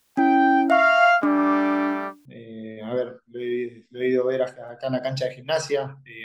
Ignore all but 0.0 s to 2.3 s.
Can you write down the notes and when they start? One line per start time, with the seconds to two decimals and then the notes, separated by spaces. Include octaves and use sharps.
0.17 C#4 E4 G5
0.70 E5 F5 C#6
1.23 G3 A3 D4 D6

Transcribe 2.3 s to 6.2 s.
Eh, a ver, lo he, ido a ver acá en la cancha de Gimnasia, eh,